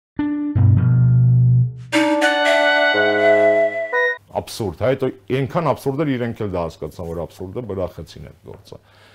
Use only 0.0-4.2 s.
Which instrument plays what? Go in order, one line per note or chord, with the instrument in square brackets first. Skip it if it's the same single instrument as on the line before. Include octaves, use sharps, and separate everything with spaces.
[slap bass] D4
G2 B2
B2 F3
[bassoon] D4 [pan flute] D#4
[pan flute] D5 [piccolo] F#5
[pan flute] E5
[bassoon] G#2
[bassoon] B4 [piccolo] A#6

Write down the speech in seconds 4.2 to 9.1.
աբսուրդ, հա, հետո այնքան աբսուրդ էր իրենք էլ դա հասկացան, որ աբսուրդ է, բրախեցին այդ գործը։